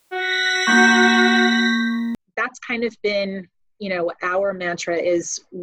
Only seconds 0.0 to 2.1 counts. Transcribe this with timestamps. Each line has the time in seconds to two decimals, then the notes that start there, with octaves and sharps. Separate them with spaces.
0.12 F#4 A#6 B6
0.67 A#3 D#4 F4 C#6 G6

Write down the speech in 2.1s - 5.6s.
that's kind of been you know our mantra is